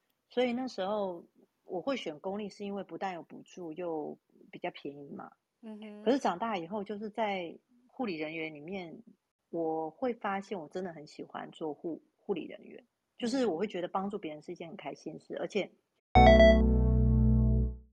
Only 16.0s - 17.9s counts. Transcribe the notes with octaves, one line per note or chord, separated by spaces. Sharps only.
B1 B2 A3 F#5
E5
E5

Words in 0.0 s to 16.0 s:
所以那时候我会选公立，是因为不但有补助，又比较便宜嘛，嗯哼，可是长大以后就是在护理人员里面。我会发现，我真的很喜欢做护护理人员，就是我会觉得帮助别人是一件很开心的事，而且